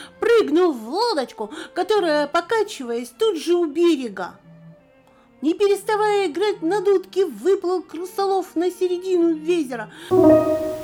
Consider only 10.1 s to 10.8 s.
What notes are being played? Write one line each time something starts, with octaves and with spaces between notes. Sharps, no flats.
F#4
E4
D#4
D#5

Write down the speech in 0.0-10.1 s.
прыгнул в лодочку, которая, покачиваясь, тут же у берега. Не переставая играть на дудке, выплыл крысолов на середину везера.